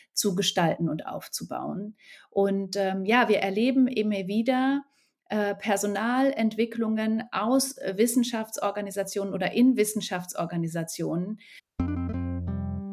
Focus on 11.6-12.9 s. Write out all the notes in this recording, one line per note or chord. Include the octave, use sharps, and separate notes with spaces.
F2 C4
D4
C4
A3
F2 C4
C3 G3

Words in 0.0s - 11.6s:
zu gestalten und aufzubauen? Und ähm, ja, wir erleben immer wieder, Personalentwicklungen aus Wissenschaftsorganisationen oder in Wissenschaftsorganisationen,